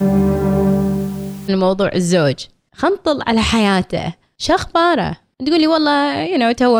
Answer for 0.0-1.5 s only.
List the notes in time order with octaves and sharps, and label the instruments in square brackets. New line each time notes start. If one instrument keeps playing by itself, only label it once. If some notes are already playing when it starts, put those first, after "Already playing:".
Already playing: [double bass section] D#2 D3 G3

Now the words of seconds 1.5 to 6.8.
الموضوع الزوج. خلينا نطل على حياته. شو أخباره؟ تقول لي والله you know تو